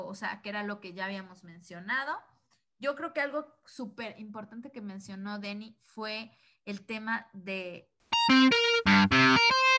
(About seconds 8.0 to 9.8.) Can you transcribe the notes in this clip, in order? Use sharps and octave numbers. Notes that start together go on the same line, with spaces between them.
A#5
C4
A#4
G2
C3
A#4
C5